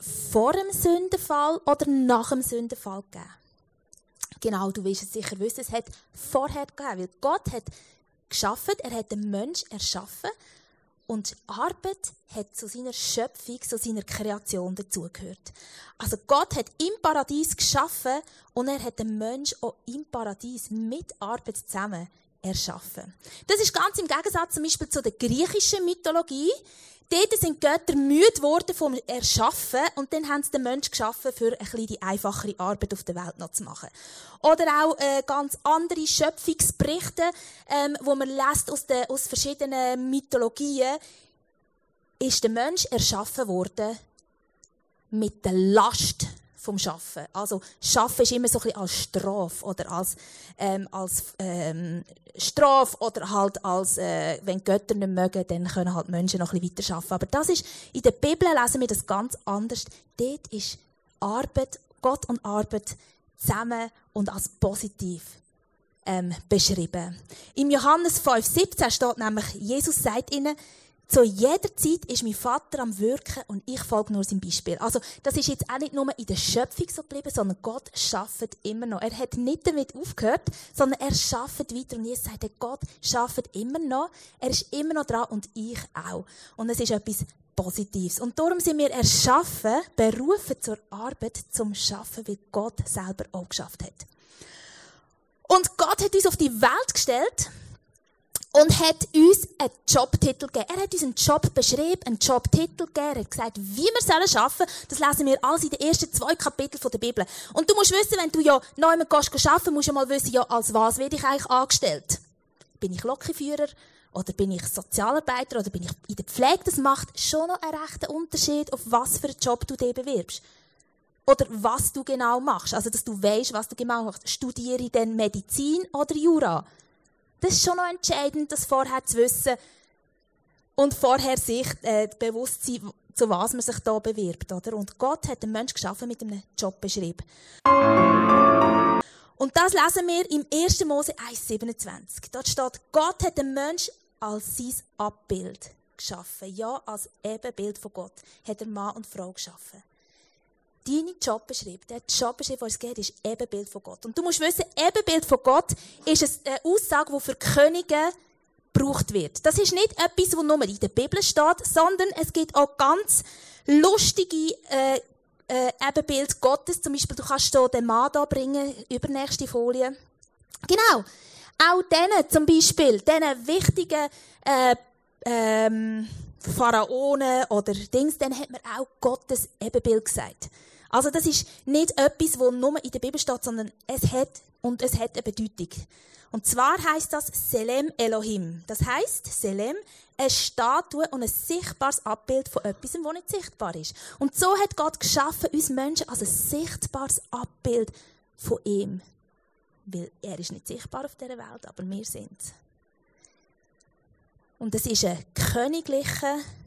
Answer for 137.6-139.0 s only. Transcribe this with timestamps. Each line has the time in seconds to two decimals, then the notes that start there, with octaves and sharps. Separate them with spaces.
137.65 C#4 C6
137.81 A2
137.97 F3 C#6
138.13 A3
138.29 C#4 D6
138.46 A2
138.61 F3 A#5
138.78 A3